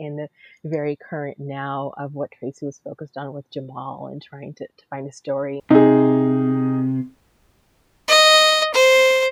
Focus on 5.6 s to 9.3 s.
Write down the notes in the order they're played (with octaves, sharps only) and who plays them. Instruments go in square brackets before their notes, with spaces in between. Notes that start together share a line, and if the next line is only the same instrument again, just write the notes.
[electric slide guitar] C3 [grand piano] D#4 G#4
[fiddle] D#5
C5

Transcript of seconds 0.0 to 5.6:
in the very current now of what Tracy was focused on with Jamal and trying to, to find a story.